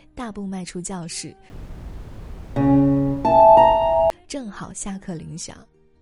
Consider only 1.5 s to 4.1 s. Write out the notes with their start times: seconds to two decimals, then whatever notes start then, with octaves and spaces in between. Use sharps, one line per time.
2.56 C#3
3.25 E5 G#5 A5
3.57 A#5